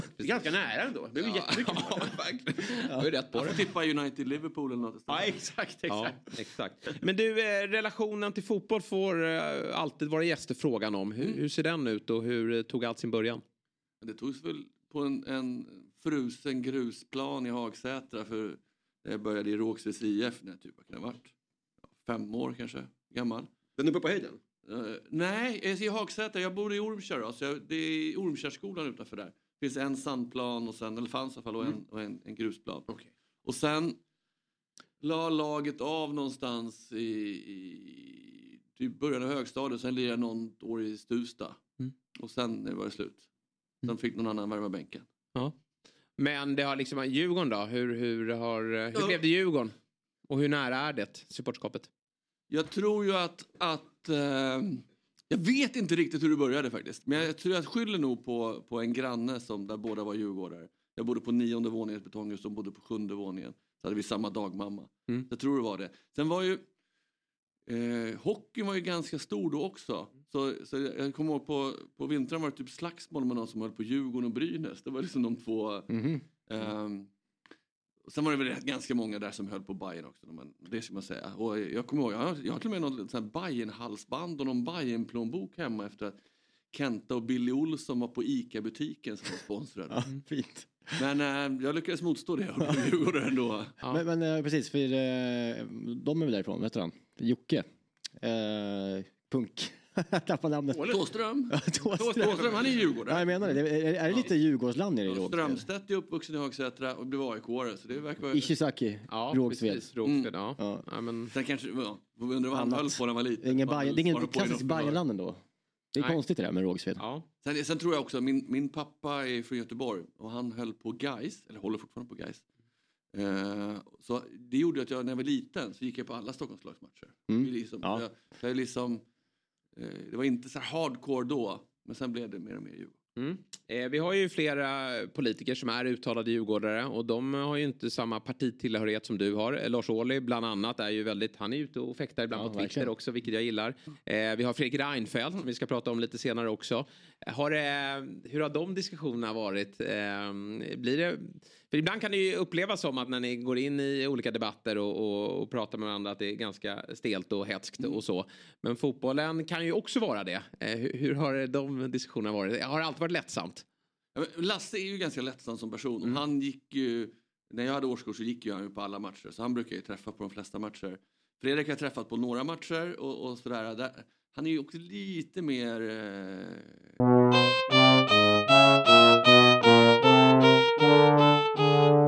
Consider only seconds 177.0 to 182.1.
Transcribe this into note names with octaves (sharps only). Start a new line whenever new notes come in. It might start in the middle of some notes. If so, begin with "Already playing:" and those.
Already playing: B2
C5
C3 D5
G#2 D#5
C#3 E5
A#2 E5
B2 D#5
A#2 A#4
C3 A4
A#4
D3 A#4
A4
D3 G#4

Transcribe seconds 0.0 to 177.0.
Det är ganska nära ändå. Det är ju jättemycket. ja, har ju rätt på Han det. får tippa United-Liverpool eller något. Ja, exakt, Ja, exakt. exakt. Men du, eh, relationen till fotboll får eh, alltid vara gäster frågan om. Hur, hur ser den ut och hur eh, tog allt sin början? Det togs väl på en, en frusen grusplan i Hagsätra för jag började i Rågsveds IF när jag typ kan det ha varit? Fem år kanske gammal. Den är uppe på höjden? Eh, nej, jag är i Hagsätra. Jag bor i Ormkärr. Då, så jag, det är Ormkärrskolan utanför där. Det finns en sandplan och sen, eller fanns i alla fall, och en, och en, en grusplan. Okej. Och sen la laget av någonstans i, i typ början av högstadiet. Sen lirade jag något år i Stuvsta. Mm. Och sen var det slut. Sen fick någon annan värma bänken. Ja. Men det har liksom, Djurgården då? Hur, hur, har, hur Ja. blev det Djurgården? Och hur nära är det supportskapet? Jag tror ju att, att eh, jag vet inte riktigt hur det började faktiskt. Men jag tror jag skyller nog på, på en granne som där båda var djurgårdare. Jag bodde på nionde våningen i ett betonghus, de bodde på sjunde våningen. Så hade vi samma dagmamma. Mm. Jag tror det var det. Sen var ju eh, hockeyn var ju ganska stor då också. Så, så jag kommer ihåg på, på vintern var det typ slagsmål med någon som höll på Djurgården och Brynäs. Det var liksom de två. ehm, och sen var det väl ganska många där som höll på Bayern också. Men det ska man säga. Och jag kommer ihåg, jag har, jag har till och med något sånt här Bayern-halsband och någon Bayern-plånbok hemma efter att Kenta och Billy Olsson var på ICA-butiken som var sponsrade. Ja, fint. Men eh, jag lyckades motstå det och blev Djurgårdare ändå. Men, men eh, precis, för eh, de är väl därifrån, vet du han? Jocke. Punk. Jag tappade namnet. Thåström. Thåström, han är Djurgårdare. Ja, jag menar det. Är, är det lite Djurgårdsland nere i Rågsved? Strömstedt är uppvuxen i Högsätra och blev AIK-are. Så det verkar. Ishizaki, Ja, Rågsved. precis. Rågsved, ja. Ja. Ja, men... Sen kanske, ja, får vi undra vad han Annat. höll på när han var liten. Det är ingen, Bajen, det är ingen klassisk. Bajenland ändå. Det är Nej. konstigt det där med Rågsved. Ja. Sen, sen tror jag också, min, min pappa är från Göteborg och han höll på Gais, eller håller fortfarande på Gais. Eh, så det gjorde att jag när jag var liten så gick jag på alla Stockholmslagsmatcher. Mm. Det, är liksom, Ja. jag, jag liksom, Eh, det var inte så här hardcore då, men sen blev det mer och mer Djurgården. Mm. Eh, vi har ju flera politiker som är uttalade djurgårdare och de har ju inte samma partitillhörighet som du har. Eh, Lars Ohly bland annat är ju väldigt, han är ute och fäktar ibland Ja, på Twitter verkligen. också vilket jag gillar. Eh, vi har Fredrik Reinfeldt som vi ska prata om lite senare också. Har hur har de diskussionerna varit? Blir det, för ibland kan det ju upplevas som att när ni går in i olika debatter och, och, och pratar med varandra att det är ganska stelt och hetskt och så. Men fotbollen kan ju också vara det. Hur, hur har de diskussionerna varit? Har det alltid varit lättsamt? Ja, men Lasse är ju ganska lättsam som person. Och Han gick ju, när jag hade årskurs så gick ju han ju på alla matcher. Så han brukar ju träffa på de flesta matcher. Fredrik har jag träffat på några matcher och, och sådär. Där, han är ju också lite mer eh,